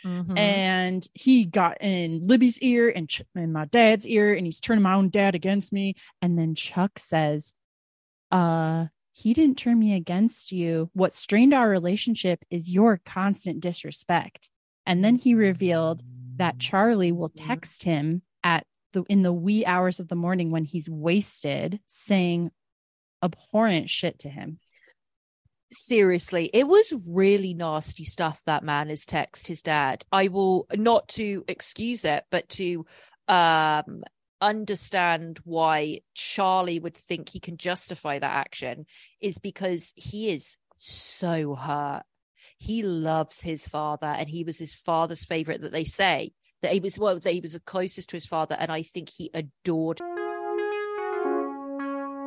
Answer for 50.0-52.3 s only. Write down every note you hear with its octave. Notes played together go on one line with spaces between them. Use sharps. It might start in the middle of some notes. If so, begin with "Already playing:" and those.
Already playing: F4
G#4
G#4
G#4
G#4
F#4
F4
C#4
C#4
C#4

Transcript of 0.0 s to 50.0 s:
Mhm. and he got in Libby's ear and, Ch- and my dad's ear, and he's turning my own dad against me. And then Chuck says, "Uh, he didn't turn me against you. What strained our relationship is your constant disrespect." And then he revealed that Charlie will text him at the in the wee hours of the morning when he's wasted, saying abhorrent shit to him. seriously it was really nasty stuff that man has text his dad i will not to excuse it but to um understand why charlie would think he can justify that action is because he is so hurt he loves his father and he was his father's favorite that they say that he was well that he was the closest to his father and i think he adored